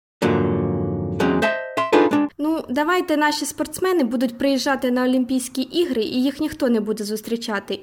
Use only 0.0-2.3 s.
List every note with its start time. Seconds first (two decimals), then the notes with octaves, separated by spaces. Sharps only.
0.22 F2 G#2 D3 F#3 A#3
1.20 E2 F#3 G#3 C4 C#4
1.42 C5 D#5 E5 A5
1.77 E5 C6
1.93 D4 D#4 F4 G#4 A4 B4
2.11 G#3 D4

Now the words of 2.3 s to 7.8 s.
Ну давайте наші спортсмени будуть приїжджати на Олімпійські ігри і їх ніхто не буде зустрічати,